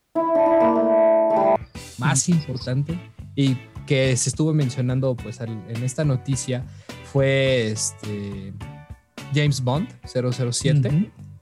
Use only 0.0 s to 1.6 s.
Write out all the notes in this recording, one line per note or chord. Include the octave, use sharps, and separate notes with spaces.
E4
D4
E4
A#3
A3
A3
G3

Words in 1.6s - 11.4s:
Más importante y que se estuvo mencionando pues en esta noticia fue este James Bond 007,